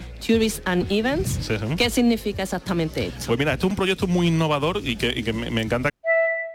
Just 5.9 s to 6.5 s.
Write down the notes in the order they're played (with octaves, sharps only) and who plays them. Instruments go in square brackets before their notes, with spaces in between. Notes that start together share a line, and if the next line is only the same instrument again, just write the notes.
[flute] E5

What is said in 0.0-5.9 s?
Tourists and Events. Sí, sí. ¿Qué significa exactamente esto? Pues mira, esto es un proyecto muy innovador y que, y que me, me encanta